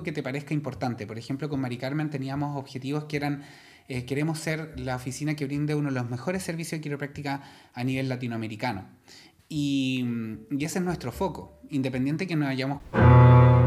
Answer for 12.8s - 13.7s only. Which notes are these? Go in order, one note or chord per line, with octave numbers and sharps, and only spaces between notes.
F2 B2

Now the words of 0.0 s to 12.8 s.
que te parezca importante. Por ejemplo, con Mari Carmen teníamos objetivos que eran, eh, queremos ser la oficina que brinde uno de los mejores servicios de quiropráctica a nivel latinoamericano. Y, ese es nuestro foco, independiente que no hayamos